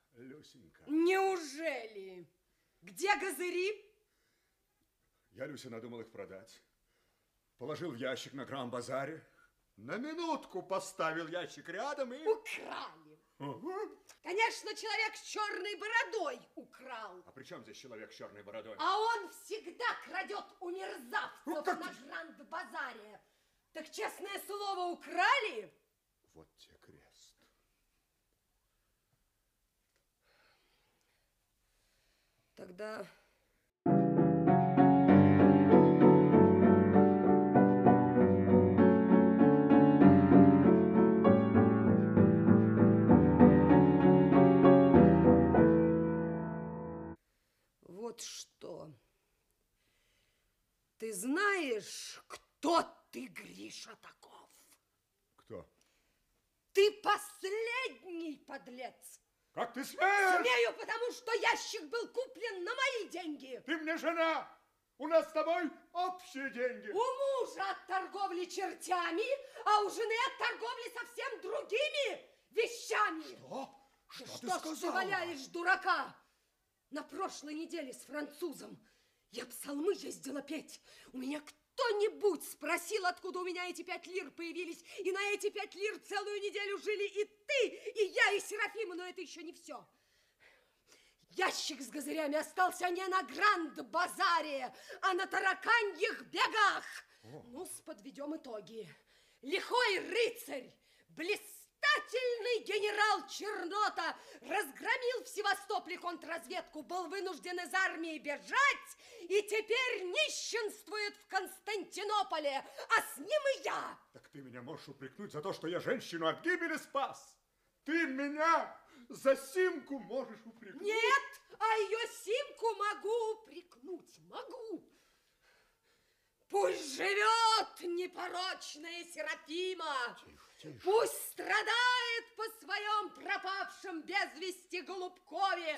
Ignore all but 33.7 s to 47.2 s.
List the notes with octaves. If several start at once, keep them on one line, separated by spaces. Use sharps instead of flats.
C#3 E3 G3
C#3 E3 G3
C#3 F#3 C#4 F#4
C#3 F#3 C#4 F#4
G2 D3 G3 C#4
G2 D3 G3 C#4
D3 F#3 B3 E4 A4
D3 F#3 B3 E4 A4
G2 F#3 A3 E4 A4
G2 F#3 A3 E4 A4
G3 D4 F#4 A4
G3 D4 F#4 A4
B2 G3 D4 F#4 B4
B2 G3 D4 F#4 B4
G2 F#3 B3
G2 F#3 B3
F#3 A3 C#4
F#3 A3 C#4
D3 A3 C#4
D3 A3 C#4
F#2 C#3 G3 D4
F#2 C#3 G3 D4
F#3 A3 E4
F#3 A3 E4
A2 G3 C#4 G4 C#5
A2 G3 C#4 G4 C#5
A2 E3 G3
A2 E3 G3
A2 E3 G3
A2 E3 G3
E2 D3 G3 B3
E2 D3 G3 B3
D3 F#3 C#4
D3 F#3 C#4
C#3 F#3 C#4 G4 C#5
C#3 F#3 C#4 G4 C#5
E2 C#3 E3 G3 B3
E2 C#3 E3 G3 B3
E3 A3 E4 B4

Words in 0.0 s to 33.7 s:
Люсенька. Неужели? Где газыри? Я, Люся, надумал их продать. Положил в ящик на Гран-базаре. На минутку поставил ящик рядом и... Украли. Конечно, человек с черной бородой украл. А при чем здесь человек с черной бородой? А он всегда крадет у мерзавцев ну, как... на Гранд-базаре. Так, честное слово, украли? Вот тебе крест. Тогда